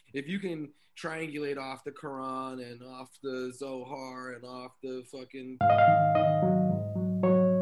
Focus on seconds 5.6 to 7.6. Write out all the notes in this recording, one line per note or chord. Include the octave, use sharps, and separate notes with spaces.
G#2 F5
D#5
F5
D#3
D#3 D#5
F#3
G#2
F#3
F#3 C#5